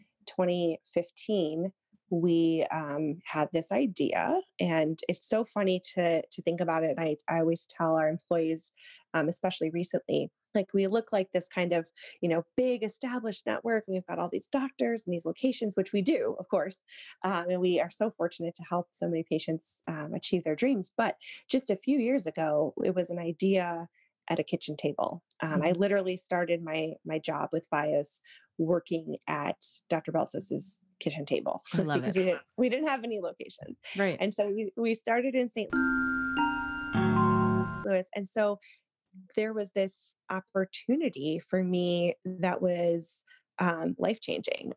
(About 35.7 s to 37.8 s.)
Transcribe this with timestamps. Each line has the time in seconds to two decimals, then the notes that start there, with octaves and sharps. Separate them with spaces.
35.73 C4 E4 F6 G6
36.37 D4 A#5 F7
36.95 A2 D#3 F#3
37.16 C6